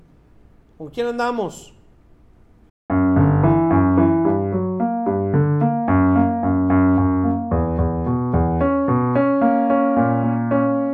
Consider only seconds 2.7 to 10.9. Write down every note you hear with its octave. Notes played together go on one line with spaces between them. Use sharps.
F#2
G1
E3
F#2
E3
G2
F#3
A#3
G2
D3
A#3
F#2
A#3
F#2
F#2
F#2
A#3
E2
E2
B2
E2
C#4
B2
C#4
A#3
C#4
A#2
A#3
C#4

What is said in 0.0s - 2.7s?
¿Con quién andamos?